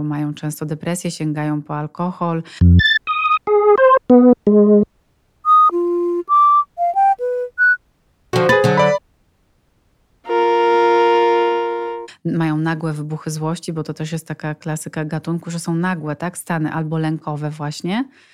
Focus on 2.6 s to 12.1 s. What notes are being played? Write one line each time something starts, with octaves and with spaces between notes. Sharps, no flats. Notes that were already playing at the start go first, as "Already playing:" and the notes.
F2
A6
D#6
G#4
C5
B3
G#3
D#6
F4
D6
F5
G5
B4
F#6
D3 F3 F#4
G#4 B4 A6
D3 F#3
D5 B5
F4 A#4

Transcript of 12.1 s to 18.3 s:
mają nagłe wybuchy złości, bo to też jest taka klasyka gatunku, że są nagłe, tak? Stany albo lękowe właśnie,